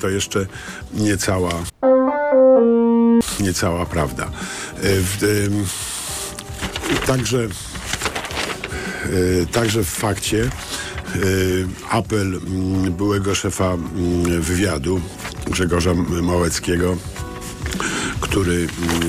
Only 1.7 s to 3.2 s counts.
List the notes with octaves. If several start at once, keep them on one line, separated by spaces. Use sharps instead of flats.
C4
D4
C4
A#3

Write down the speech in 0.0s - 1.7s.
to jeszcze nie cała,